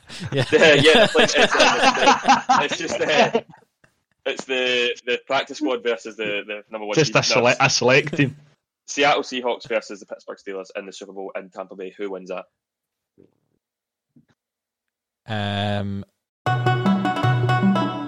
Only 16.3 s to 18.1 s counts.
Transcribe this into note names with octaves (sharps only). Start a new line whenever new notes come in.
B2 F#4
B2 F#4
G3 E4
D4 F#4
E4
B2 F#4
B2
F#4
G3
E4
D4